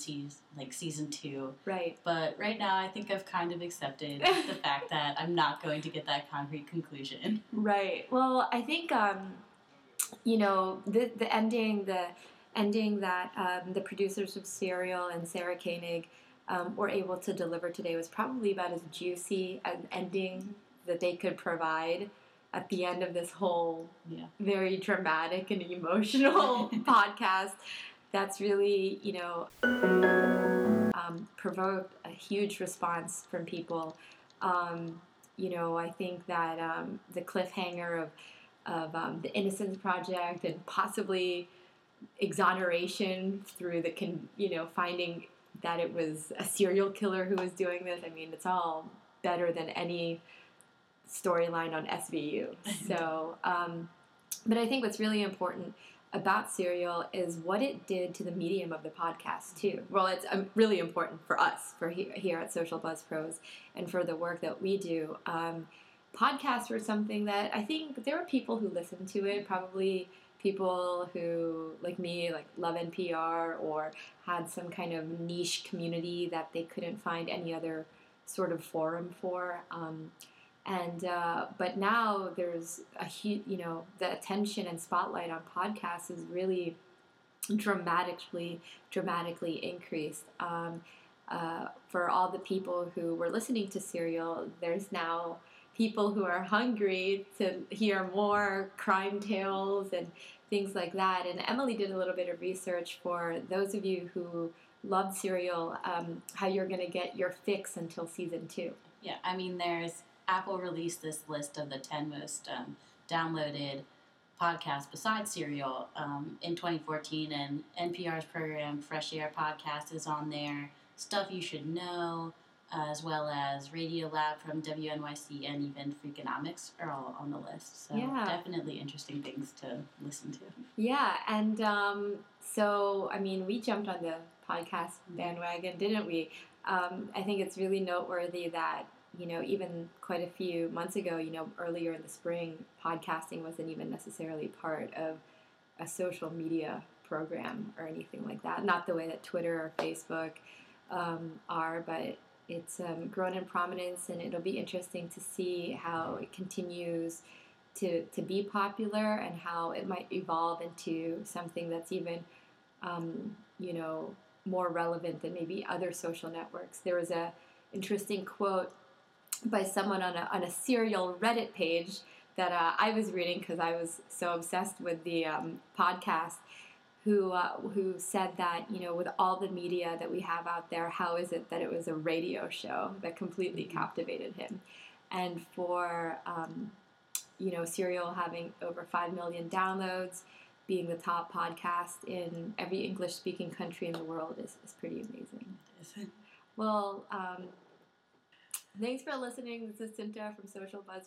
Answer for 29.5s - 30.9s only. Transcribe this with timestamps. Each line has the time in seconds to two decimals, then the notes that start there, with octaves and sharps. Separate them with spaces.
29.63 B3 F#6
29.83 F#3
30.03 F#3 G#6
30.23 B3
30.44 F#3
30.64 A2